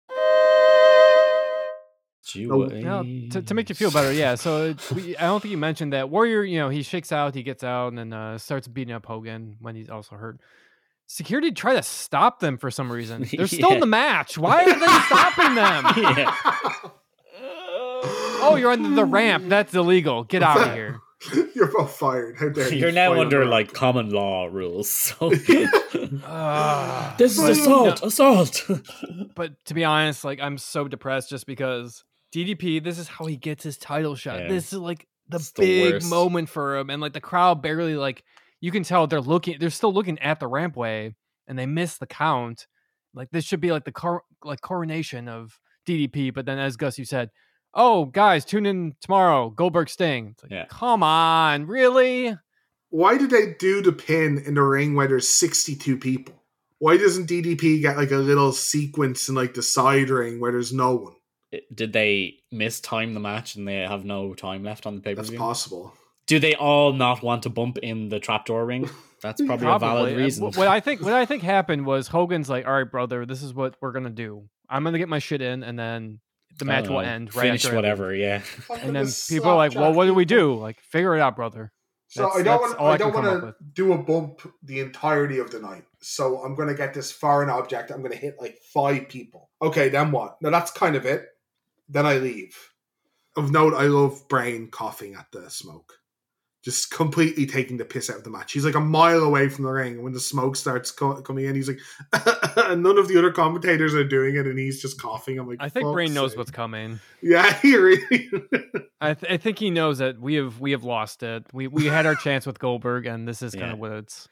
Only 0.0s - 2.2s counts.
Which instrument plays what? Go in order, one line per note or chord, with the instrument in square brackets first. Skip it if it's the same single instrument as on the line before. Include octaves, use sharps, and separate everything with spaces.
[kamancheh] C5 D#5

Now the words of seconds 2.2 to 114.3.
Just you. No, wait. To, to make you feel better, yeah. So it- we, I don't think you mentioned that Warrior. You know, he shakes out, he gets out, and then uh, starts beating up Hogan when he's also hurt. Security try to stop them for some reason. They're still Yeah. in the match. Why are they stopping them? yeah. Oh, you're on the ramp. That's illegal. Get out of here. You're both fired. How dare you? You're now under on the like common law rules. So Ah. this is Well, assault. Assault. but to be honest, like I'm so depressed just because DDP. This is how he gets his title shot. Yeah. This is like the It's big worst. moment for him, and like the crowd barely like you can tell they're looking. They're still looking at the rampway, and they miss the count. Like this should be like the cor- like coronation of DDP, but then as Gus you said, oh guys, tune in tomorrow. Goldberg Sting. It's like, Yeah. come on, really? Why did they do the pin in the ring where there's 62 people? Why doesn't DDP get like a little sequence in like the side ring where there's no one? Did they mistime the match and they have no time left on the paper? That's possible. Do they all not want to bump in the trapdoor ring? That's probably, a valid Uh, reason. What I think what I think happened was Hogan's like, all right, brother, this is what we're gonna do. I'm gonna get my shit in, and then the match will end right Finish after I leave." whatever. Yeah. And then people are like, well, what do we do? Like, figure it out, brother. So That's- I don't want. all I I don't want to do a bump the entirety of the night. So I'm going to get this foreign object. I'm going to hit like five people. Okay, then what? Now that's kind of it. Then I leave. Of note, I love Brain coughing at the smoke, just completely taking the piss out of the match. He's like a mile away from the ring, and when the smoke starts co- coming in, he's like, and none of the other commentators are doing it, and he's just coughing. I'm like, I think "Fuck's Brain knows what's coming. Yeah, he really. I, th- I think he knows that we have we have lost it. We we had our chance with Goldberg, and this is kind of what it's.